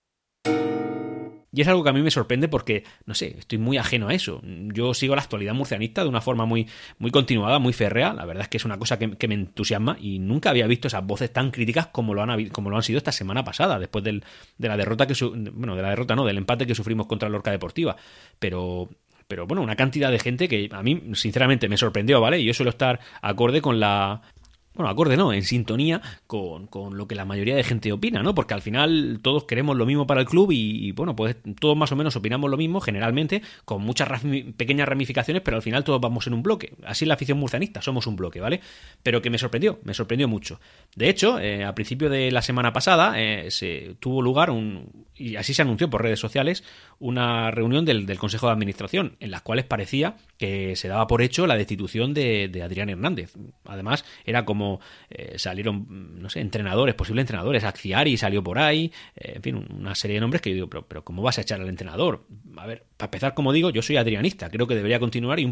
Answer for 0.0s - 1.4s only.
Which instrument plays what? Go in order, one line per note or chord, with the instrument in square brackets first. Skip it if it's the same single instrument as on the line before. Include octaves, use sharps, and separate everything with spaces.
[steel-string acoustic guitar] D2 A2 C3 D#4 A#4 F#5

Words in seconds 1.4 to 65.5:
Y es algo que a mí me sorprende porque no sé, estoy muy ajeno a eso. Yo sigo la actualidad murcianista de una forma muy, muy continuada, muy férrea. La verdad es que es una cosa que, me entusiasma y nunca había visto esas voces tan críticas como lo han, como lo han sido esta semana pasada, después del, de la derrota que, bueno, de la derrota no, del empate que sufrimos contra Lorca Deportiva. Pero pero bueno, una cantidad de gente que a mí sinceramente me sorprendió, ¿vale? Y yo suelo estar acorde con la bueno, acorde no, en sintonía con, con, lo que la mayoría de gente opina, ¿no? Porque al final todos queremos lo mismo para el club y, bueno, pues todos más o menos opinamos lo mismo, generalmente, con muchas pequeñas ramificaciones, pero al final todos vamos en un bloque. Así es la afición murcianista, somos un bloque, ¿vale? Pero que me sorprendió, me sorprendió mucho. De hecho, eh, a principio de la semana pasada eh, se tuvo lugar un, y así se anunció por redes sociales, una reunión del, del, Consejo de Administración, en las cuales parecía que se daba por hecho la destitución de, de Adrián Hernández. Además, era como eh, salieron, no sé, entrenadores, posibles entrenadores, Axiari salió por ahí, eh, en fin, una serie de nombres que yo digo, pero, pero ¿cómo vas a echar al entrenador? A ver, para empezar, como digo, yo soy adrianista, creo que debería continuar y un